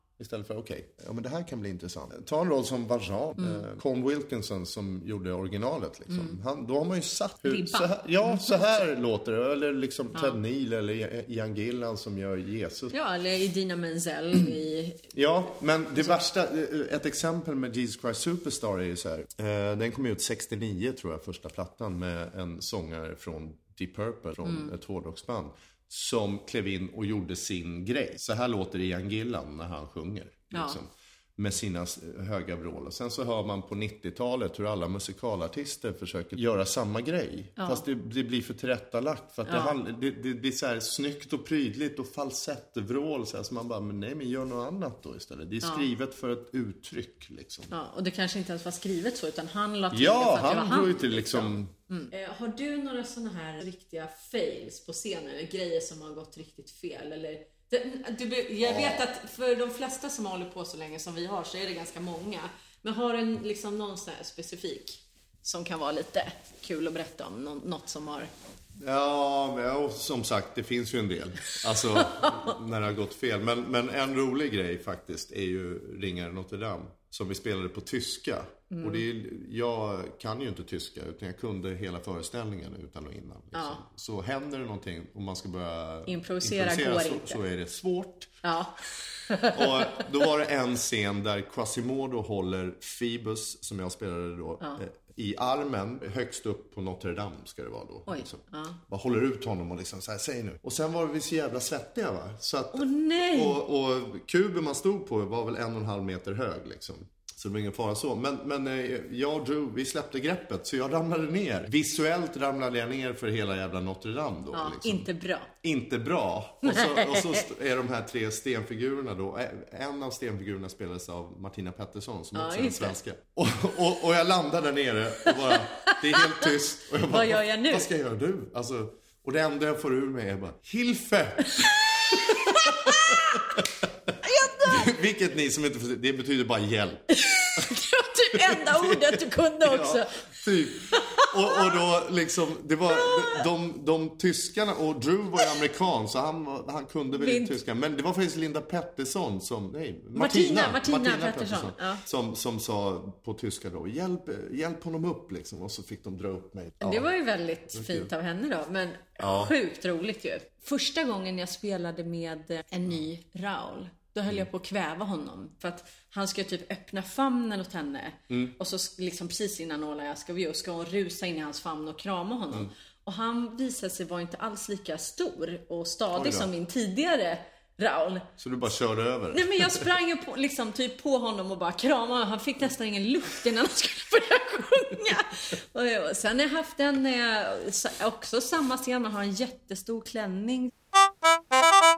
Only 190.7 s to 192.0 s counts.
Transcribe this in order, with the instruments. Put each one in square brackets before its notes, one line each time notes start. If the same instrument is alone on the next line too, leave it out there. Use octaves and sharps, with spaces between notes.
[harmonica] G4
E4
C4
E4
G4
E4